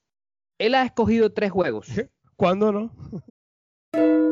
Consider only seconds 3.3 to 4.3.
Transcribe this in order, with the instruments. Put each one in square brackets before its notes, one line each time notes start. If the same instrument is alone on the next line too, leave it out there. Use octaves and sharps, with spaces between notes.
[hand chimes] D#4 B4 [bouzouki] E5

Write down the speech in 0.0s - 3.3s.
Él ha escogido tres juegos. ¿Cuándo no?